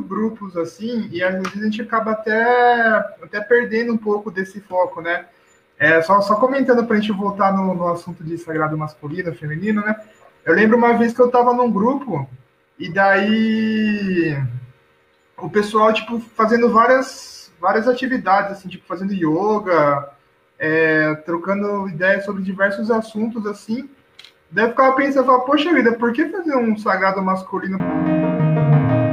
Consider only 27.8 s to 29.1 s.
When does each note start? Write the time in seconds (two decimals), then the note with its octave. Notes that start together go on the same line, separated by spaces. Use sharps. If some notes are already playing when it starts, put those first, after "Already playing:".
Already playing: F2 F3 D#4
27.89 D#3
28.06 D#4
28.23 A#3
28.39 D#3 D#4
28.56 A#3
28.62 D3
28.72 F2
28.83 A#2
28.89 D#4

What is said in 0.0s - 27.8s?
grupos assim, e às vezes a gente acaba até, até perdendo um pouco desse foco, né? É, só, só comentando para a gente voltar no, no assunto de sagrado masculino, feminino, né? Eu lembro uma vez que eu estava num grupo, e daí o pessoal, tipo, fazendo várias, várias atividades, assim, tipo, fazendo yoga, é, trocando ideias sobre diversos assuntos assim. Daí eu ficava pensando, falava, poxa vida, por que fazer um sagrado masculino